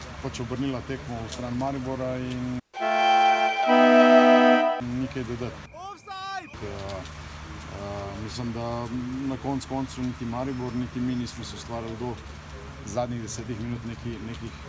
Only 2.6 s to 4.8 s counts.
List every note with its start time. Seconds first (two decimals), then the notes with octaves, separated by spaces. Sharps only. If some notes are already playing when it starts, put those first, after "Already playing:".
2.81 A3 F4 E5 G5
3.68 B3 D#4 E5 G5 B5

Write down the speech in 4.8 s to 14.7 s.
nekaj dodati. Uh, Uh, mislim, da na koncu koncev niti Maribor, niti mi nismo se ustvarjali do zadnjih desetih minut neki, nekih